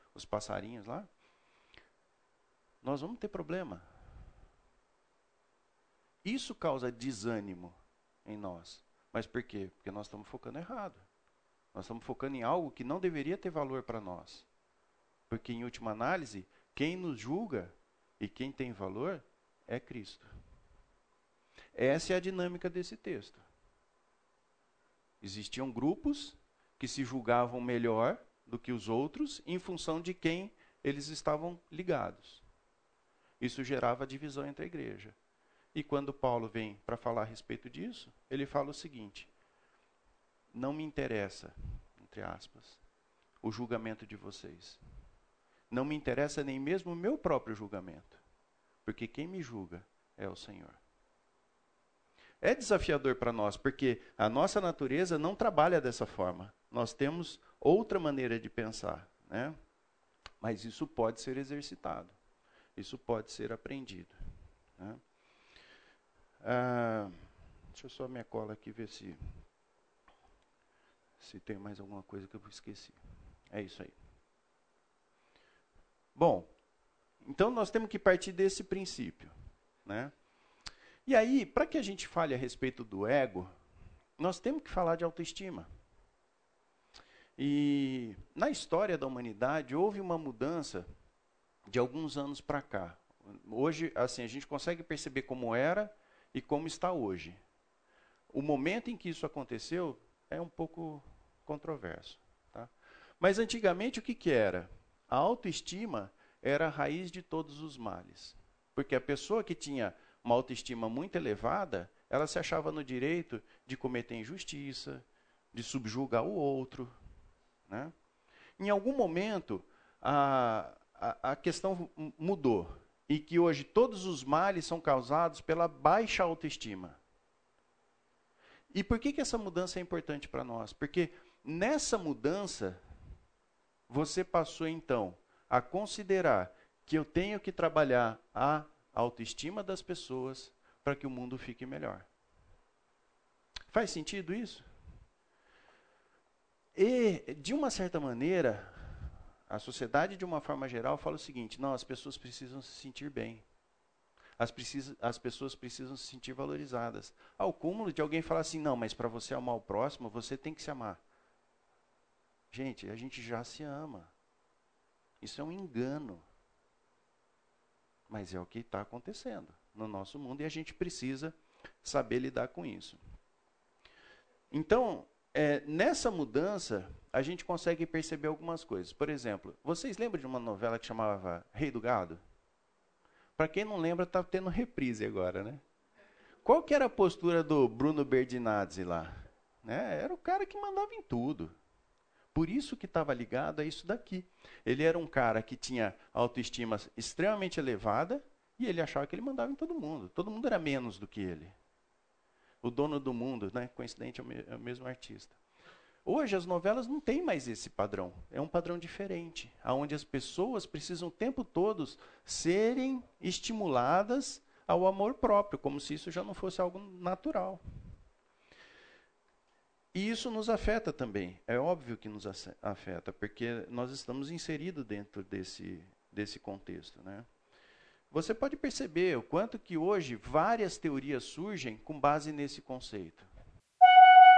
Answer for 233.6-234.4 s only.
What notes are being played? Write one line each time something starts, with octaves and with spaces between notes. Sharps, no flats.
F#5
F#5
F#5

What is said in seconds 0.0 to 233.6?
os passarinhos lá, nós vamos ter problema. Isso causa desânimo em nós. Mas por quê? Porque nós estamos focando errado. Nós estamos focando em algo que não deveria ter valor para nós. Porque, em última análise, quem nos julga e quem tem valor é Cristo. Essa é a dinâmica desse texto. Existiam grupos que se julgavam melhor do que os outros em função de quem eles estavam ligados. Isso gerava divisão entre a igreja. E quando Paulo vem para falar a respeito disso, ele fala o seguinte: não me interessa, entre aspas, o julgamento de vocês. Não me interessa nem mesmo o meu próprio julgamento, porque quem me julga é o Senhor. É desafiador para nós, porque a nossa natureza não trabalha dessa forma. Nós temos outra maneira de pensar, né? Mas isso pode ser exercitado. Isso pode ser aprendido. Né? Ah, deixa eu só minha cola aqui ver se se tem mais alguma coisa que eu esqueci. É isso aí. Bom, então nós temos que partir desse princípio, né? E aí, para que a gente fale a respeito do ego, nós temos que falar de autoestima. E na história da humanidade houve uma mudança de alguns anos para cá. Hoje, assim, a gente consegue perceber como era e como está hoje. o momento em que isso aconteceu é um pouco controverso. Tá? Mas antigamente o que, que era? A autoestima era a raiz de todos os males. Porque a pessoa que tinha uma autoestima muito elevada, ela se achava no direito de cometer injustiça, de subjugar o outro. Né? Em algum momento, a, a, a questão mudou. E que hoje todos os males são causados pela baixa autoestima. E por que, que essa mudança é importante para nós? Porque nessa mudança, você passou então a considerar que eu tenho que trabalhar a autoestima das pessoas para que o mundo fique melhor. Faz sentido isso? E, de uma certa maneira, a sociedade, de uma forma geral, fala o seguinte: não, as pessoas precisam se sentir bem. As, precisa, as pessoas precisam se sentir valorizadas. Ao cúmulo de alguém falar assim: não, mas para você amar o próximo, você tem que se amar. Gente, a gente já se ama. Isso é um engano. Mas é o que está acontecendo no nosso mundo e a gente precisa saber lidar com isso. Então, é, nessa mudança, a gente consegue perceber algumas coisas. Por exemplo, vocês lembram de uma novela que chamava Rei do Gado? Para quem não lembra, está tendo reprise agora, né? Qual que era a postura do Bruno Berdinazzi lá? Né? Era o cara que mandava em tudo. Por isso que estava ligado a isso daqui. Ele era um cara que tinha autoestima extremamente elevada e ele achava que ele mandava em todo mundo. Todo mundo era menos do que ele. O dono do mundo, né? coincidente, é, é o mesmo artista. Hoje as novelas não têm mais esse padrão. É um padrão diferente, onde as pessoas precisam o tempo todo serem estimuladas ao amor próprio, como se isso já não fosse algo natural. E isso nos afeta também. É óbvio que nos afeta, porque nós estamos inseridos dentro desse, desse contexto. Né? Você pode perceber o quanto que hoje várias teorias surgem com base nesse conceito.